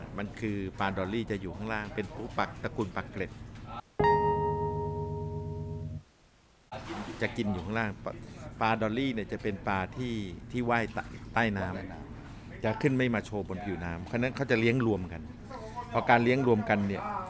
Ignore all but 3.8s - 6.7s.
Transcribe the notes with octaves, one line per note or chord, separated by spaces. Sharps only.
G1 D#2 G#4 A#5